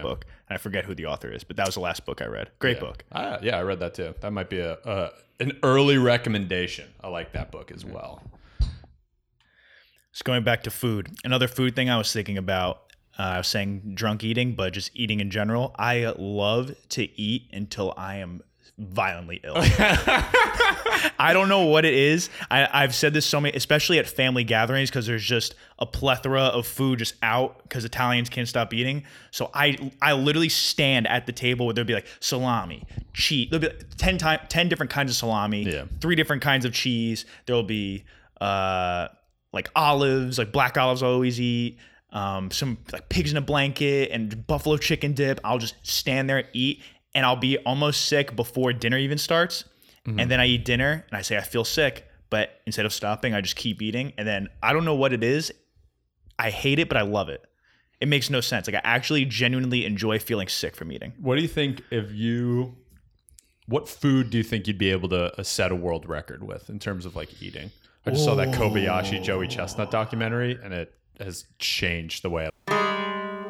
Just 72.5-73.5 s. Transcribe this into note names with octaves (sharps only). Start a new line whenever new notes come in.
G3 G#3